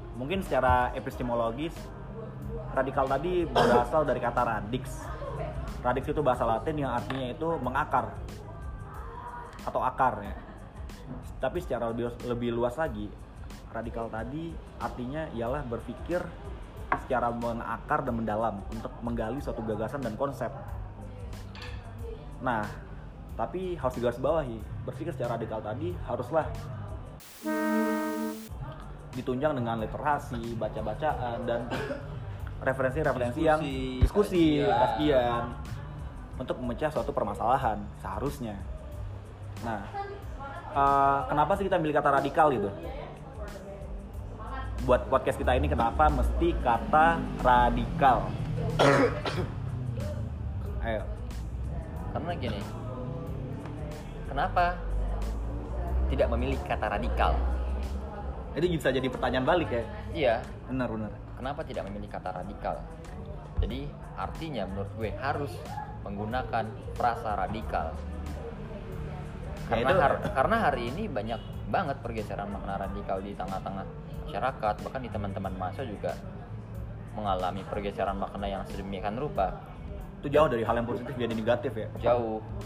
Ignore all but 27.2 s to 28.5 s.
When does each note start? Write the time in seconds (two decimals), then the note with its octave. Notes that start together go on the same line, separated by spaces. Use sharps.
27.44 A3 D#4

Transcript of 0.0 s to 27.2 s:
Mungkin secara epistemologis radikal tadi berasal dari kata radix. Radix itu bahasa Latin yang artinya itu mengakar atau akar ya. Tapi secara lebih, lebih luas lagi, radikal tadi artinya ialah berpikir secara mengakar dan mendalam untuk menggali suatu gagasan dan konsep. Nah, tapi harus digarisbawahi, berpikir secara radikal tadi haruslah